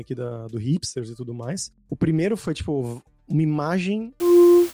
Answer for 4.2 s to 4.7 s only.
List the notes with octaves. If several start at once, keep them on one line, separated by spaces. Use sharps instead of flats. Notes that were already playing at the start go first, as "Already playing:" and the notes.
Already playing: F4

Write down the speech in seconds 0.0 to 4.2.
aqui da, do Hipsters e tudo mais. O primeiro foi, tipo, uma imagem.